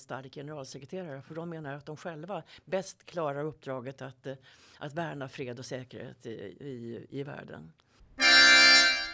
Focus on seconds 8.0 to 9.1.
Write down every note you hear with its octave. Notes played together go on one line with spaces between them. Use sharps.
C4 E4 D5 F5 G5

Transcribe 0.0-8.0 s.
stark generalsekreterare. För de menar att de själva bäst klarar uppdraget att, att värna fred och säkerhet i, i, i världen.